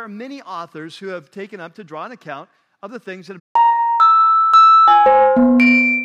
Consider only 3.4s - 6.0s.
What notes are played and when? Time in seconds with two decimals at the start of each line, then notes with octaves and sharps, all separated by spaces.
3.55 A#5
4.00 E6
4.54 E6
4.88 G#5
5.06 C5
5.36 B3
5.60 D7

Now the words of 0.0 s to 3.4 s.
are many authors who have taken up to draw an account of the things that have